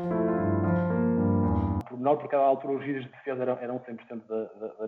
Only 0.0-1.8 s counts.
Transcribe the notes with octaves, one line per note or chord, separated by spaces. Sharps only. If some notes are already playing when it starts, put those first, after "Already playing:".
Already playing: F3 F4
A3 E4
F4
G2 E4
F3 F4
A#3
G2
E2